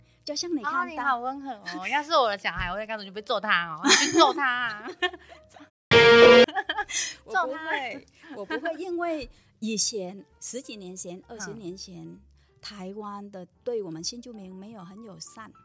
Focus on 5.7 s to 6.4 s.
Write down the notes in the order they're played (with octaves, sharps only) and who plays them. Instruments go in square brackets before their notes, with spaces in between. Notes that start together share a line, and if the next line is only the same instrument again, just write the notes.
[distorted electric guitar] A#3 [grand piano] A#4
[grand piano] B4